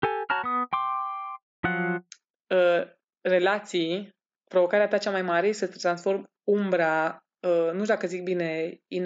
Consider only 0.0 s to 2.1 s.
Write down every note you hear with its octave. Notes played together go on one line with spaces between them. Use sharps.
G4 A4 G#5
F#4 C#5 A5 A#5 F6
B3 D#6
G5 C6 D6
F3 F#3 F4 F#5